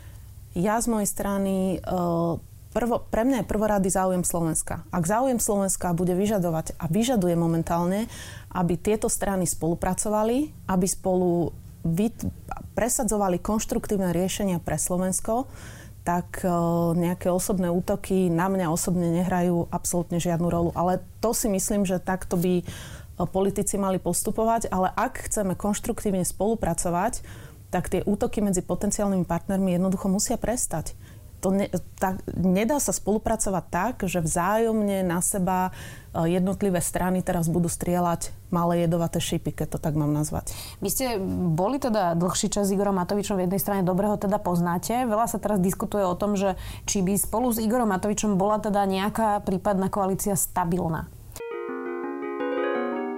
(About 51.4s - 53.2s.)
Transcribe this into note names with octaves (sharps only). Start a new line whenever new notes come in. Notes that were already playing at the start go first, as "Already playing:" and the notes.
Already playing: A#4
F4 G#4
C4
F4 G#4
C#4
F4 G#4
C#4 B4
C5
F4 G#4
C#5
B3 F#5
D#4 G4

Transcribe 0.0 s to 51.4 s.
Ja z mojej strany uh, prvo, pre mňa je prvorady záujem Slovenska. Ak záujem Slovenska bude vyžadovať a vyžaduje momentálne, aby tieto strany spolupracovali, aby spolu vyt- presadzovali konštruktívne riešenia pre Slovensko, tak e, nejaké osobné útoky na mňa osobne nehrajú absolútne žiadnu rolu. Ale to si myslím, že takto by e, politici mali postupovať, ale ak chceme konštruktívne spolupracovať, tak tie útoky medzi potenciálnymi partnermi jednoducho musia prestať. To ne, tak, nedá sa spolupracovať tak, že vzájomne na seba e, jednotlivé strany teraz budú strieľať malé jedovaté šípy, keď to tak mám nazvať. Vy ste boli teda dlhší čas s Igorom Matovičom v jednej strane, dobrého teda poznáte. Veľa sa teraz diskutuje o tom, že či by spolu s Igorom Matovičom bola teda nejaká prípadná koalícia stabilná.